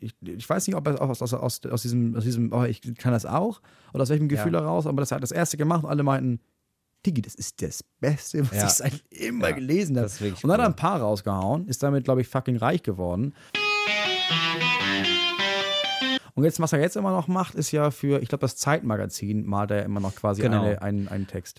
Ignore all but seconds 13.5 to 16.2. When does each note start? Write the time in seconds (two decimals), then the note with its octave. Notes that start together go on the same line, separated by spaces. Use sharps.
13.55 G#4
13.87 G#3
14.05 F#4
14.30 E3
14.61 B3
14.80 G2
15.05 F4
15.40 G3
15.61 D5
15.84 G5
16.01 C4